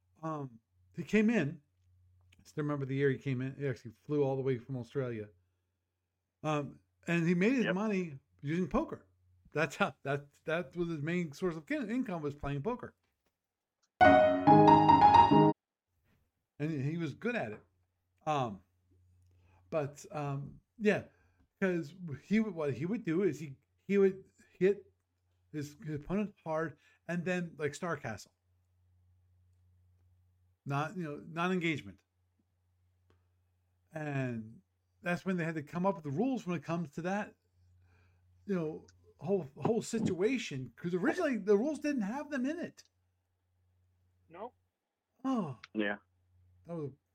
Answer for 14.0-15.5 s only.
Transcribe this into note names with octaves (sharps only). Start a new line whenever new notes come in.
F#5
F#2 D#5
D#3 G#3 G#5
A#5
F#2 A#5
G#5
A#5
D#3 G#3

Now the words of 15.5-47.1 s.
and he was good at it. Um, but um, yeah, because he would what he would do is he he would hit his, his opponent hard and then like Star Castle. Not you know non-engagement, and that's when they had to come up with the rules when it comes to that. You know whole whole situation because originally the rules didn't have them in it. no. Oh, yeah. that was an